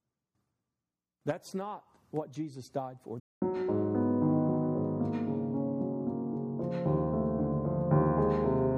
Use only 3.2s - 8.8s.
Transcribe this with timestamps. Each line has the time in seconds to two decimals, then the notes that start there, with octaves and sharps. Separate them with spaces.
3.42 F#3
3.68 G#2
3.95 B3
4.22 D#3
4.48 F#3
4.75 G#2
5.00 A#3
5.27 C#3
5.54 C#4
5.81 F#3
6.07 A#3
6.33 C#3
6.59 F3
6.85 D#2
7.13 A3
7.39 D3
7.65 F3
7.91 D#2
8.17 G#3
8.44 C3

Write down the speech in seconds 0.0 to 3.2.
That's not what Jesus died for.